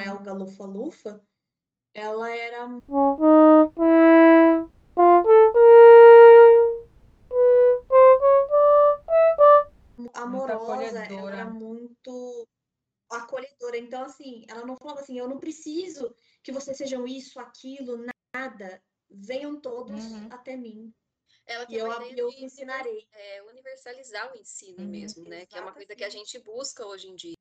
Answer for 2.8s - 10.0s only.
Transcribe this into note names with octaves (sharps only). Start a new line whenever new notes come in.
C#4
D#4
E4
F4
A4
A#4
B4
C5
C#5
D5
E5
D5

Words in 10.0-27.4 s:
amorosa, ela era muito acolhedora. Então, assim, ela não falava assim, eu não preciso que vocês sejam isso, aquilo, nada. Venham todos Uhum. até mim. Ela E tem eu, eu de ensinarei. é, universalizar o ensino Uhum. mesmo, né? Que é uma coisa que a gente busca hoje em dia.